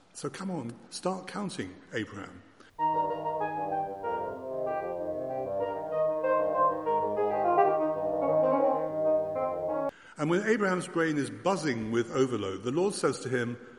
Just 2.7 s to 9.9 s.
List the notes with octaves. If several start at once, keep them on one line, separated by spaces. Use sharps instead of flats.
D#3 A#5
G2 A#5
D#3 A#5
D#3 A#5
D#3 G#5
G2
G2 G5
G2
F2 A#4
C3
C3
D#3
F2 G4
F2
D#3
C3
G2 G4
G2
G2 A#4
D#3
D#3 D#5
D#3
D#3 C5
G2
D#3 C5
D#3
G#2 A#4
G#2
G#2 G#4
D#3 G4
D#3 F4
G4
D#3
D#3 D#4
G2
D#3
C#4
D#3
D#3 C4
C#4
D#3 C4
D#3
G2
D#3 D#4
D#3
F2 C4
D#3
D#3 C#4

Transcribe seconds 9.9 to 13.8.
And when Abraham's brain is buzzing with overload, the Lord says to him,